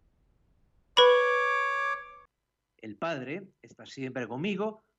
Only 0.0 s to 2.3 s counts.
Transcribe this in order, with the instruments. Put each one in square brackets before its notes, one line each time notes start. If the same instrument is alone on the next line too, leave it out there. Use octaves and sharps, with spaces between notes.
[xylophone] B4 B5 [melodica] C#5 D6